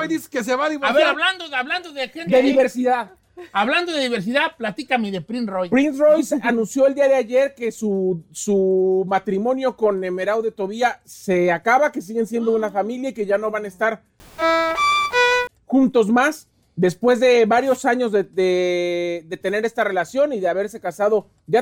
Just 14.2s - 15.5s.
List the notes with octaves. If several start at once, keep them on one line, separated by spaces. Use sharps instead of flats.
E4
D6
B4